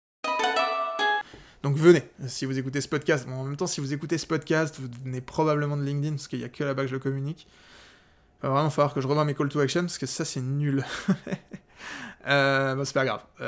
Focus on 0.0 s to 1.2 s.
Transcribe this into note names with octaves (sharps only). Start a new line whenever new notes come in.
D#5 B5
A4 F#5
E5 D6
G#4 G#5